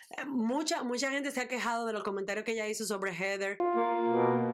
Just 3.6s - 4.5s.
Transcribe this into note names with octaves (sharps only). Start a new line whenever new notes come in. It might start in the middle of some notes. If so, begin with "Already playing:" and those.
Already playing: F4
A#3
B2